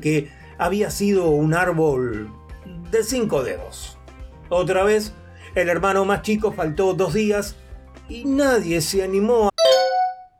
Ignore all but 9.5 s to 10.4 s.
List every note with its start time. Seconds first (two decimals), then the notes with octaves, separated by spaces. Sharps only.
9.58 E5
9.65 C5
9.72 F#5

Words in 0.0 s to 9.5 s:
que había sido un árbol de cinco dedos. Otra vez, el hermano más chico faltó dos días y nadie se animó